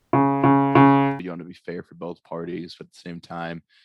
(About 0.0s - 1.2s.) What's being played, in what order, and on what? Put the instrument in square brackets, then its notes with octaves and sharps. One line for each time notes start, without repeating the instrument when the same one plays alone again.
[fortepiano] C#3
C#3
C#3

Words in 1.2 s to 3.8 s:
You want to be fair for both parties, but at the same time,